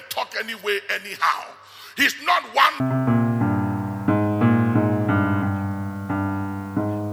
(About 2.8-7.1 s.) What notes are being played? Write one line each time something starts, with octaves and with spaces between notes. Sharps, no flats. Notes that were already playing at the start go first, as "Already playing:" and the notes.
Already playing: C3
C3
A#2
G2
G#2
A#2
G#2
G2
G2
G2
G#2